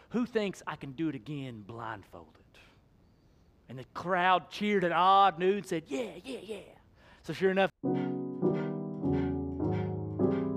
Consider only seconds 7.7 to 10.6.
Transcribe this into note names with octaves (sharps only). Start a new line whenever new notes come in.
C#3 F#3 B3 D#4
D#3 G3 B3 E4
E2 C#3 F#3
G#2 D#3 F#3
E3 G3 C4 E4 G#4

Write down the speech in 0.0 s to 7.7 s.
Who thinks I can do it again blindfolded? And the crowd cheered an odd noon said, Yeah, yeah, yeah. So sure enough,